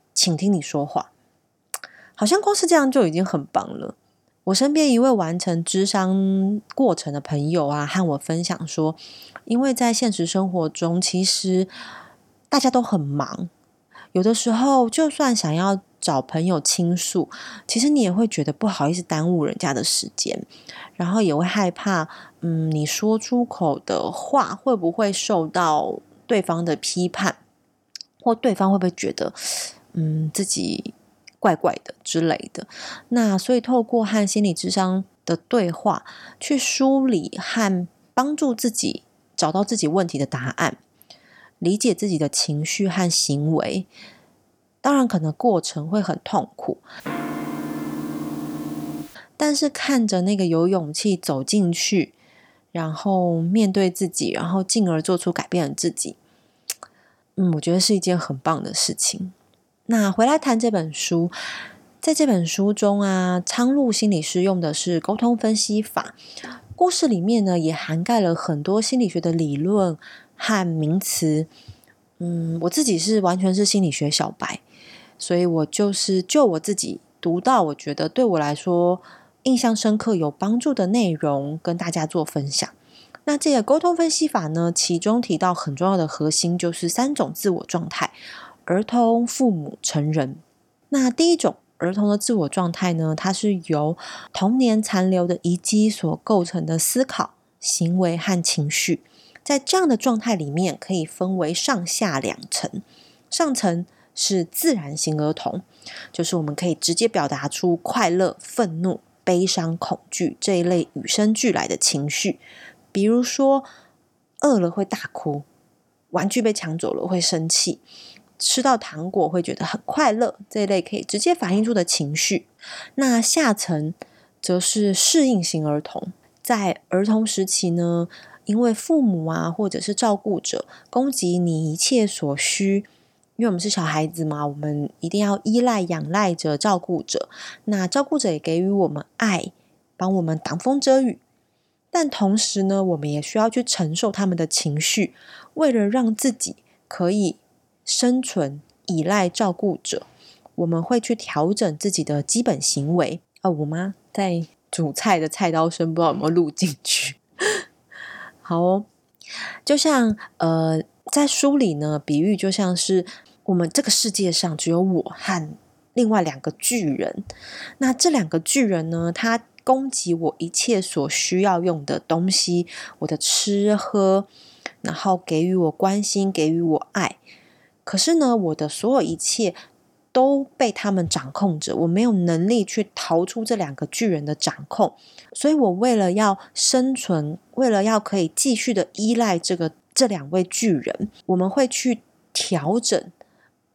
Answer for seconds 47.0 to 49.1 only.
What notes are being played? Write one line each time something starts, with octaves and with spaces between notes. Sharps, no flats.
F#2 D3 D#3 A#3 C4 F4